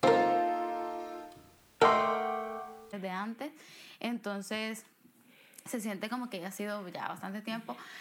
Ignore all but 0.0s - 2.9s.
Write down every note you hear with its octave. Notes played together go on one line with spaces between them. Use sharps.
A#3 C4 D#4 F4 A4 A#4
A3 A4 A#4 D#5 F#5 G5 C6 D6